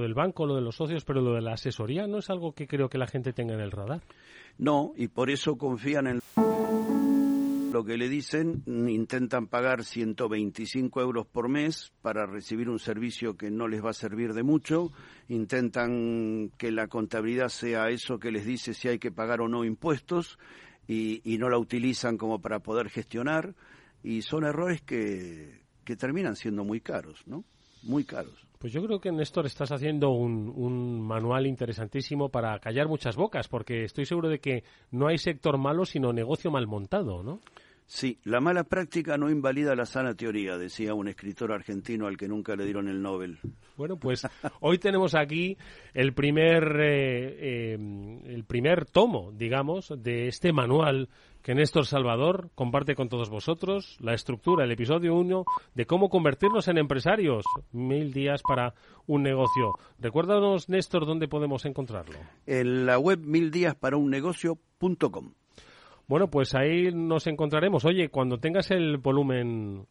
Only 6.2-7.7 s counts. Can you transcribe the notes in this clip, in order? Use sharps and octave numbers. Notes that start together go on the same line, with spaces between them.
A3 A4
A4
C#4